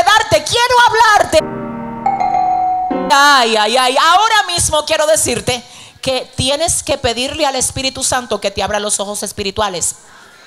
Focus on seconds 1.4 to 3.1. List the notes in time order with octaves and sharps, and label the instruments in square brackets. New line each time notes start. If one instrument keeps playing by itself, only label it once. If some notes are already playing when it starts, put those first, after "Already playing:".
Already playing: [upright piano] C2 C3 D#3 G3 A#3 [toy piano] A#4
[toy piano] G5
F#5
F#5
[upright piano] F#3 C4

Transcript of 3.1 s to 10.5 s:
ay, ay, ay. Ahora mismo quiero decirte que tienes que pedirle al Espíritu Santo que te abra los ojos espirituales.